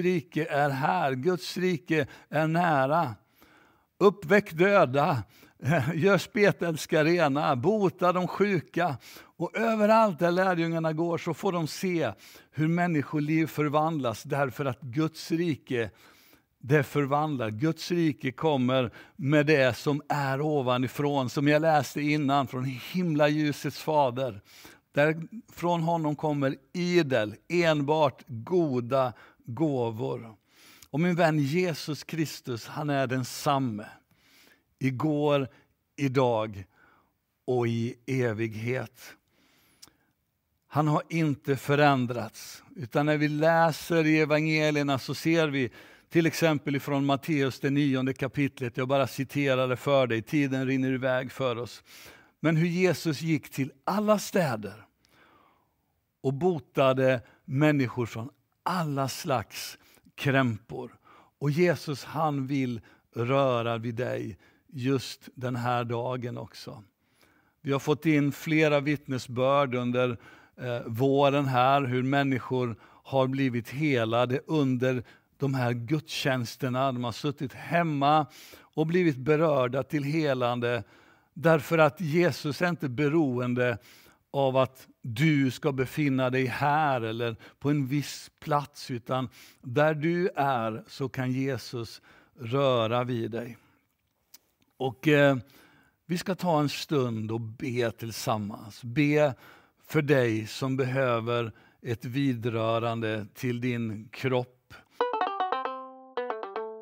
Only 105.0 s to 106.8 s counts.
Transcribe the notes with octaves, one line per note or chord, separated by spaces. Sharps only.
B4
A4
F#4
G4
F#4
C4
C4
B3
A3
G3
A3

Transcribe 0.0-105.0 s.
rike är här, Guds rike är nära. Uppväck döda, gör spetälska rena, bota de sjuka. Och överallt där lärjungarna går så får de se hur människoliv förvandlas därför att Guds rike det förvandlar. Guds rike kommer med det som är ovanifrån, som jag läste innan, från himlaljusets fader. Där från honom kommer idel, enbart goda gåvor. Och min vän Jesus Kristus, han är densamme. Igår, idag och i evighet. Han har inte förändrats. Utan när vi läser i evangelierna så ser vi till exempel från Matteus, det nionde kapitlet. Jag bara citerar det för dig, tiden rinner iväg för oss. Men hur Jesus gick till alla städer och botade människor från alla slags krämpor. Och Jesus han vill röra vid dig just den här dagen också. Vi har fått in flera vittnesbörd under eh, våren här, hur människor har blivit helade under de här gudstjänsterna. De har suttit hemma och blivit berörda till helande därför att Jesus är inte beroende av att du ska befinna dig här eller på en viss plats, utan där du är så kan Jesus röra vid dig. Och eh, Vi ska ta en stund och be tillsammans. Be för dig som behöver ett vidrörande till din kropp.